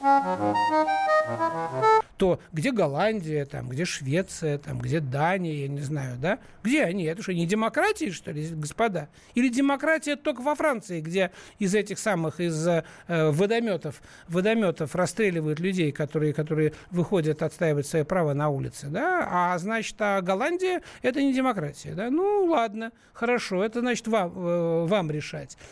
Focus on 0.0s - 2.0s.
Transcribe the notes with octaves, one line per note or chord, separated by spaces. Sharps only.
C#4
F#3
G#2
A#5
D#4
G5
D#5
A#2
E4
E3
C3
A4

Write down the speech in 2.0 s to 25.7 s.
то где Голландия, там, где Швеция, там, где Дания, я не знаю, да? Где они? Это что, не демократии, что ли, господа? Или демократия только во Франции, где из этих самых, из э, водометов, водометов расстреливают людей, которые, которые выходят отстаивать свои права на улице, да? А значит, а Голландия– это не демократия, да? Ну, ладно, хорошо, это значит вам, э, вам решать.